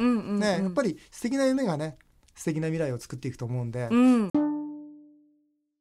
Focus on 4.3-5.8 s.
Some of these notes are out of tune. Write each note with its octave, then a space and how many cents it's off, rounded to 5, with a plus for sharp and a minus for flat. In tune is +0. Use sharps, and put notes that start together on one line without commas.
D4 +20